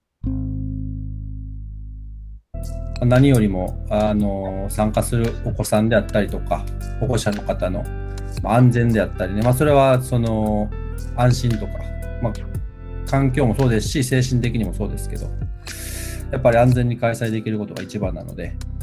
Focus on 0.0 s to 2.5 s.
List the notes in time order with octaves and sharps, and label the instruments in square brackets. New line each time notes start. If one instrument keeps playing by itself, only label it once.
[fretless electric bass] G#1 C4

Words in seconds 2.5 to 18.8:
あ何よりも、あの、参加するお子さんであったりとか、保護者の方のまあ安全であったりね、まあ、それは、その、安心とか、まあ、環境もそうですし、精神的にもそうですけど、やっぱり安全に開催できることが一番なので、